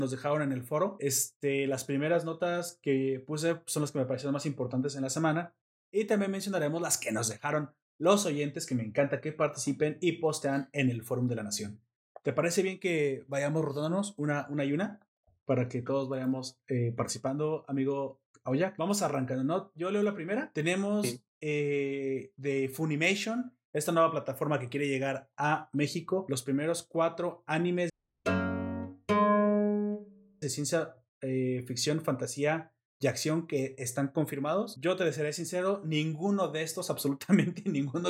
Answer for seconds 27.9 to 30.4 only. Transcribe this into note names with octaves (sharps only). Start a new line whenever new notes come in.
F#2 A#3 E5
G#3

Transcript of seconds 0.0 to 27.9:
nos dejaron en el foro. Este, las primeras notas que puse son las que me parecieron más importantes en la semana. Y también mencionaremos las que nos dejaron los oyentes, que me encanta que participen y postean en el Foro de la Nación. ¿Te parece bien que vayamos rotándonos una, una y una? Para que todos vayamos eh, participando, amigo Aoyak. Vamos arrancando, ¿no? Yo leo la primera. Tenemos eh, de Funimation, esta nueva plataforma que quiere llegar a México, los primeros cuatro animes